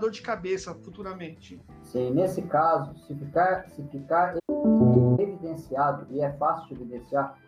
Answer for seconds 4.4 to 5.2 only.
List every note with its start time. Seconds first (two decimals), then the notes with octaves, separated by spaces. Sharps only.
4.49 D4
4.64 A3
4.80 B2
4.95 B2